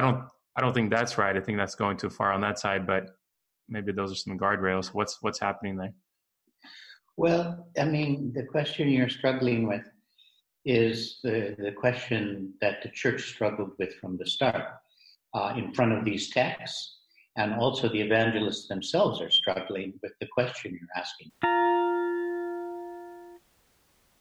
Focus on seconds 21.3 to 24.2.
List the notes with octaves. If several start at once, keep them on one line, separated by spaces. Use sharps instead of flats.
F4 A#5